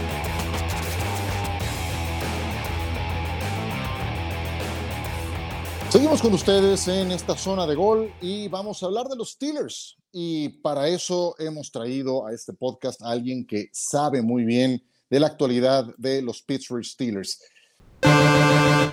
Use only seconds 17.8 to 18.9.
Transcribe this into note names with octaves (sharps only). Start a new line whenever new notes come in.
D3 D4 C5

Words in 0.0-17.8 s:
Seguimos con ustedes en esta zona de gol y vamos a hablar de los Steelers. Y para eso hemos traído a este podcast a alguien que sabe muy bien de la actualidad de los Pittsburgh Steelers.